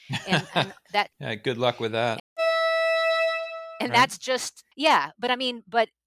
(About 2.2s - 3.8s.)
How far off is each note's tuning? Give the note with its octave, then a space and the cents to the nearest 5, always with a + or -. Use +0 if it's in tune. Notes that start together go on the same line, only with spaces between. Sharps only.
E5 -10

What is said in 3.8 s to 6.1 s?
and right? that's just yeah but i mean but